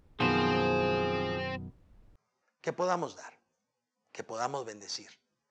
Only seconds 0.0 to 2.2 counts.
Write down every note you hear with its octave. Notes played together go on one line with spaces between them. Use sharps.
F#2 B2 D#3 F3 C4 G#4 C5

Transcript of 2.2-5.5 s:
que podamos dar, que podamos bendecir,